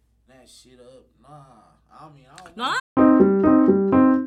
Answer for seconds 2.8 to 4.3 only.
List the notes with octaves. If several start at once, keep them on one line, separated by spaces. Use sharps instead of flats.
C4 D#4
G3
C4 D#4
G3
C4 D#4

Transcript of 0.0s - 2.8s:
that shit up. Nah, I mean, I don't No, know.